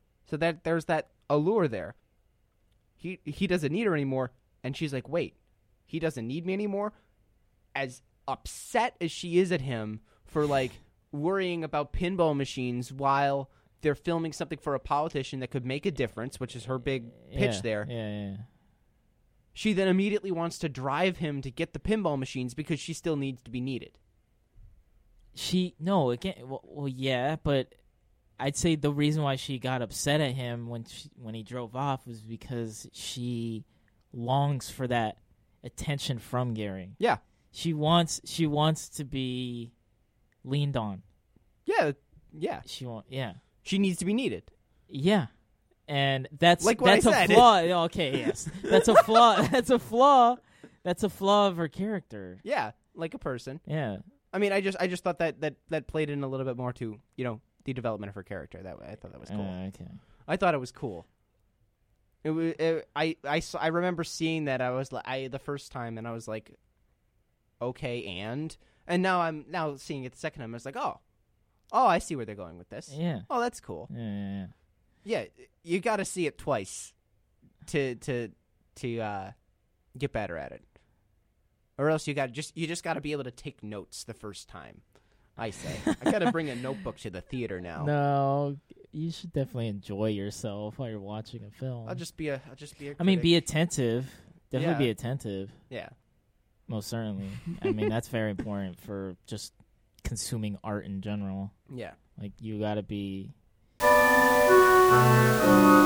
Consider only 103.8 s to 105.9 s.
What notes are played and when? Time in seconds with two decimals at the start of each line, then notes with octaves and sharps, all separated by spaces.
103.81 B3 C4 D5 A5 B5 D6
104.47 F#4
104.91 B2 A3
105.40 F3 G3 D4 F#4 D#5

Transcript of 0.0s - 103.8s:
So that there's that allure there. He he doesn't need her anymore and she's like, "Wait. He doesn't need me anymore?" As upset as she is at him for like worrying about pinball machines while they're filming something for a politician that could make a difference, which is her big pitch yeah, there. Yeah, yeah. She then immediately wants to drive him to get the pinball machines because she still needs to be needed. She no again. Well, well, yeah, but I'd say the reason why she got upset at him when she, when he drove off was because she longs for that attention from Gary. Yeah. She wants she wants to be leaned on. Yeah, yeah. She want yeah She needs to be needed. yeah, and that's Like what I that's said. a flaw. Oh, okay, yes, that's a flaw. that's a flaw. That's a flaw of her character. Yeah, like a person. Yeah. I mean, I just I just thought that that that played in a little bit more to you know the development of her character. That way, I thought that was cool. Uh, okay. I thought it was cool. It was. It, I I saw, I remember seeing that. I was like, I the first time, and I was like, okay, and and now I'm now seeing it the second time. I was like, oh, oh, I see where they're going with this. Yeah. Oh, that's cool. Yeah. yeah, yeah. Yeah, you got to see it twice to to to uh, get better at it, or else you got just you just got to be able to take notes the first time. I say, I got to bring a notebook to the theater now. No, you should definitely enjoy yourself while you're watching a film. I'll just be a. I'll just be a. I mean, be attentive. Definitely be attentive. yeah. Most certainly. I mean, that's very important for just consuming art in general. Yeah. Like you got to be.